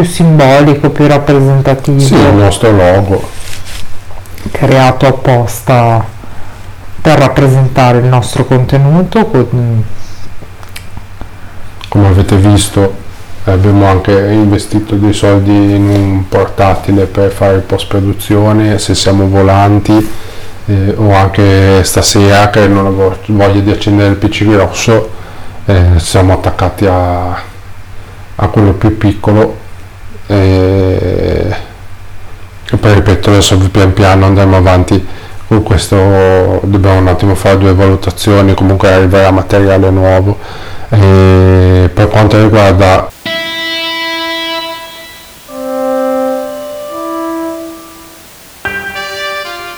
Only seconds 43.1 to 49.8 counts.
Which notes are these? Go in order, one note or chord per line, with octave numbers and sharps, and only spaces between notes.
E4
C4 D5
E4
G4 G6
D5
F4